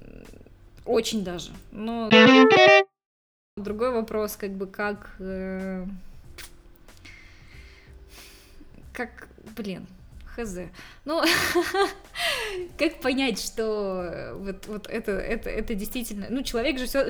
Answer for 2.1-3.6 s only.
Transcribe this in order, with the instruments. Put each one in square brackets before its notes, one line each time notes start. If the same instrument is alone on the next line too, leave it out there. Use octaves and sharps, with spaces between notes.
[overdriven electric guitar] A3 [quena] B4
[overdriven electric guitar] C4
[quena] A4
[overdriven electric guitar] G4
[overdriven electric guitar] F#4 [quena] D#5
[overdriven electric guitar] G4